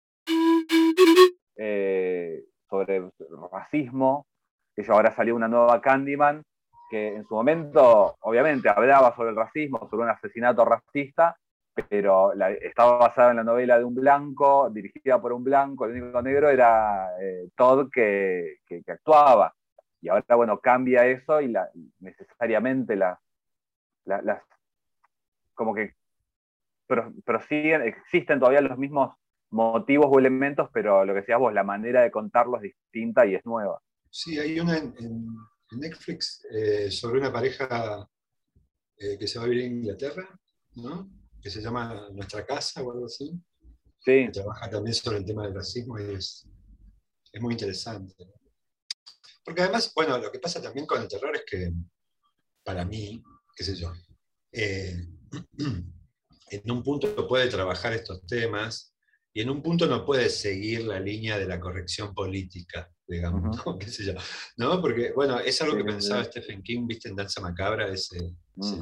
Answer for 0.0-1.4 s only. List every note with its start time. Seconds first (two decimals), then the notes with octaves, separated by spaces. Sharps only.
0.28 E4
0.70 E4
0.97 F#4
1.06 E4
1.15 F#4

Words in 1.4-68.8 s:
eh, sobre racismo, que ahora salió una nueva Candyman, que en su momento, obviamente, hablaba sobre el racismo, sobre un asesinato racista, pero estaba basada en la novela de un blanco, dirigida por un blanco, el único negro era eh, Todd que, actuaba. Y ahora, bueno, cambia eso y necesariamente las, como que prosiguen, existen todavía los mismos motivos o elementos, pero lo que decías vos, la manera de contarlo es distinta y es nueva. Sí, hay una en, Netflix eh, sobre una pareja eh, que se va a vivir a Inglaterra, ¿no? que se llama Nuestra Casa o algo así. Sí. Que trabaja también sobre el tema del racismo y es, es muy interesante. Porque además, bueno, lo que pasa también con el terror es que, para mí, qué sé yo, eh, en un punto puede trabajar estos temas y en un punto no puede seguir la línea de la corrección política, digamos, ¿no? ¿Qué sé yo? ¿No? Porque, bueno, es algo que pensaba Stephen King, viste, en Danza Macabra, ese, ese mm.